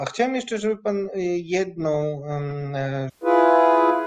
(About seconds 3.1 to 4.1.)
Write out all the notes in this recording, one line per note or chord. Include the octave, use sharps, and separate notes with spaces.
E4 F4 G#4 B4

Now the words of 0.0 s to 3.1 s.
chciałem jeszcze, żeby Pan e, jedną e,